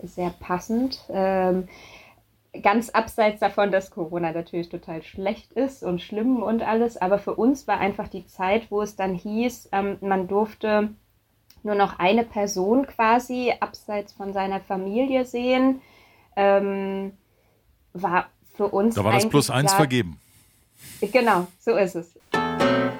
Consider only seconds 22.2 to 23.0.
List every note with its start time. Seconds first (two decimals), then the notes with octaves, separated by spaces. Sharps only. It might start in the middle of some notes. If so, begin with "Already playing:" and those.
22.34 E2 A4
22.60 B2 F#3 A3 C4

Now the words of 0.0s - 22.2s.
sehr passend. Ähm, ganz abseits davon, dass Corona natürlich total schlecht ist und schlimm und alles, aber für uns war einfach die Zeit, wo es dann hieß, ähm, man durfte nur noch eine Person quasi abseits von seiner Familie sehen, ähm, war für uns. Da war das plus eins klar, vergeben. Genau, so ist es.